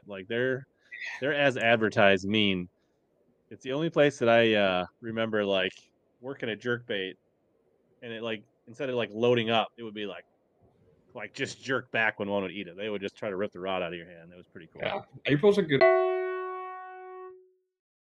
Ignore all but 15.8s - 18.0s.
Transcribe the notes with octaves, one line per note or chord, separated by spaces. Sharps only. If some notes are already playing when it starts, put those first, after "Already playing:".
F#4 E5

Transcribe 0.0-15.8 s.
Like they're they're as advertised. Mean it's the only place that I uh, remember like working a jerk bait, and it like instead of like loading up, it would be like like just jerk back when one would eat it. They would just try to rip the rod out of your hand. It was pretty cool. Yeah, April's a good